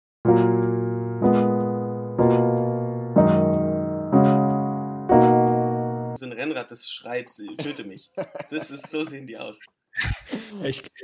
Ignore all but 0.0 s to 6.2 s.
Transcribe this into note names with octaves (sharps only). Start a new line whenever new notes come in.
A#2 F#3 A#3
A#2 G#3 B3
B2 A#3 F4
F#2 D#3 G#3 D#4
C#3 G#3 C#4 F#4
B2 A#3 D#4 F#4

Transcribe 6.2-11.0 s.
so ein Rennrad, das schreit, töte mich. Das ist, so sehen die aus. Ich,